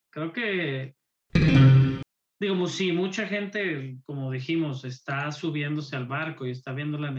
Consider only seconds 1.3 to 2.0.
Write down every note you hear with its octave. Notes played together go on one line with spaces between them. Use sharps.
E3
D#3
C4
C3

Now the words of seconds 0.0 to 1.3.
Creo que,